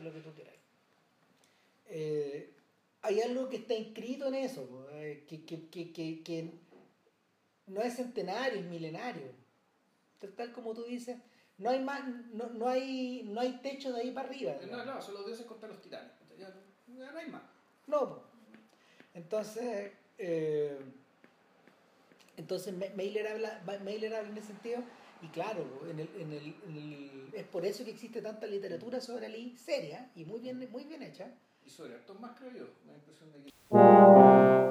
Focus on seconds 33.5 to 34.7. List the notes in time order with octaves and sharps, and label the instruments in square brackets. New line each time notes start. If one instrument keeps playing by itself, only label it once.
[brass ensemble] A#2 G3 [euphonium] G#3
[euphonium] C3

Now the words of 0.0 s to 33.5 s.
lo que tú quieras eh, hay algo que está inscrito en eso, eh, que, que, que, que, no es centenario, es milenario. Tal, como tú dices, no hay más, no, no, hay, no hay techo de ahí para arriba. No, no, son los dioses contra los titanes. Ya, no hay más. No, entonces, eh, entonces Mailer habla, Mailer habla en ese sentido, y claro, en el, en el, en el, es por eso que existe tanta literatura sobre Lee seria y muy bien, muy bien hecha y sobre hartos más, creo yo. Me da impresión de que.